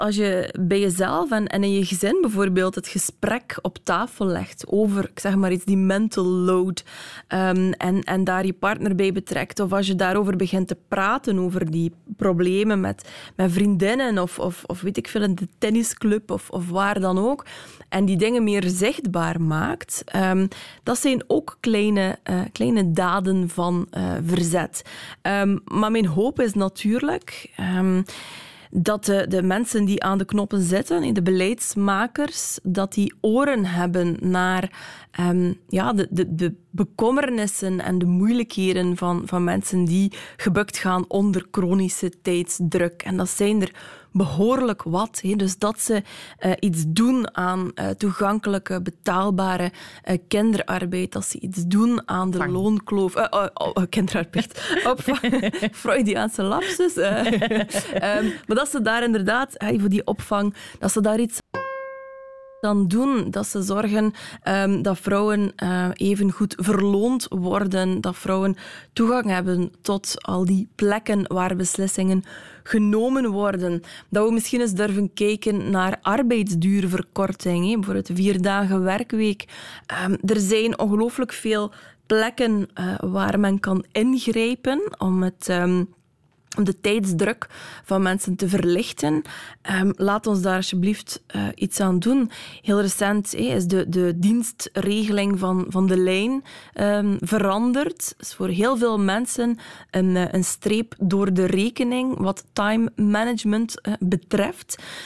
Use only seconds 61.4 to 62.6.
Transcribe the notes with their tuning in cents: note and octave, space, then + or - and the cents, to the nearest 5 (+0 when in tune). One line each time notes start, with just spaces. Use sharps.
C5 +40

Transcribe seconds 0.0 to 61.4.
als je bij jezelf en, in je gezin bijvoorbeeld het gesprek op tafel legt over, ik zeg maar iets, die mental load, um, en, en daar je partner bij betrekt, of als je daarover begint te praten, over die problemen met, met vriendinnen, of, of, of weet ik veel, in de tennisclub, of, of waar dan ook, en die dingen meer zichtbaar maakt, um, dat zijn ook kleine, uh, kleine daden van uh, verzet. Um, maar mijn hoop is natuurlijk dat de, de, mensen die aan de knoppen zitten, de beleidsmakers, dat die oren hebben naar um, ja, de, de, de bekommernissen en de moeilijkheden van, van mensen die gebukt gaan onder chronische tijdsdruk. En dat zijn er behoorlijk wat. Hè. Dus dat ze uh, iets doen aan uh, toegankelijke, betaalbare uh, kinderarbeid, dat ze iets doen aan de Vang. loonkloof... Oh, oh, kinderarbeid. Opvang. Freudiaanse lapsus. um, maar dat ze daar inderdaad, hey, voor die opvang, dat ze daar iets